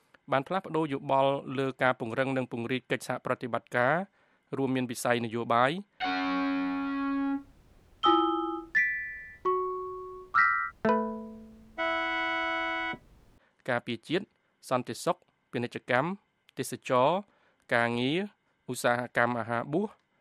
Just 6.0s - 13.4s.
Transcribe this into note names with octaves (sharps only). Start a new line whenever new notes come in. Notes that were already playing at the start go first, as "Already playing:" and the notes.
C#4 F#5
E4 F4 G#5 D#6 E6 G7
A6 B6 D7
F#4 C#6
D6 E6 F6 G6 A#6 B6
A3 B4
E4 E5 F#5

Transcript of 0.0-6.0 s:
បានផ្លាស់ប្តូរយោបល់លើការពង្រឹងនិងពង្រីកកិច្ចសហប្រតិបត្តិការរួមមានវិស័យនយោបាយ